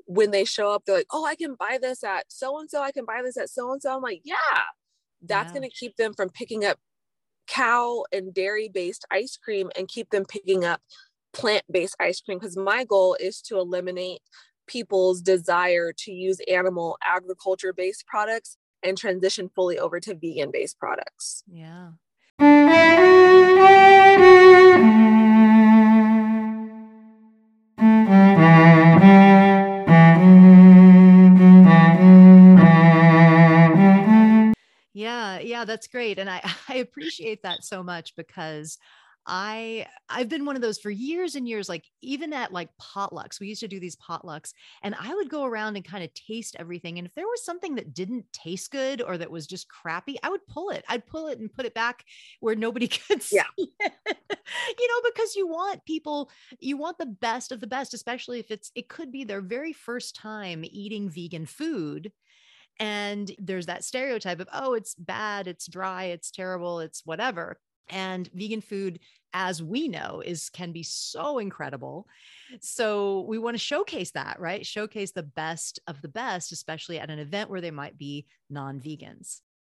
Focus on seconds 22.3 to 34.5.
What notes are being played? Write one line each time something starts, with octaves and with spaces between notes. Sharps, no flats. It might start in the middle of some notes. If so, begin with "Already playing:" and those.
D4
E4
F#4
G4
F#4
A3
A3
G3
E3
G3
E3
F#3
F#3
E3
F#3
E3
G3
A3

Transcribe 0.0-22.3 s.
When they show up, they're like, oh, I can buy this at so and so. I can buy this at so and so. I'm like, yeah, that's yeah. going to keep them from picking up cow and dairy based ice cream and keep them picking up plant based ice cream. Because my goal is to eliminate people's desire to use animal agriculture based products and transition fully over to vegan based products. Yeah.